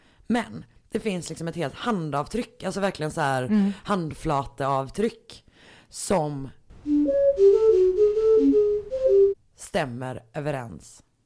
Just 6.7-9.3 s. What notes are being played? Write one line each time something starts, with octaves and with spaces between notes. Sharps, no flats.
D4
C#5
G4
A4
F#4
G#4
A4
C#4
G#4
C5
G4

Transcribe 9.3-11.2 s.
stämmer överens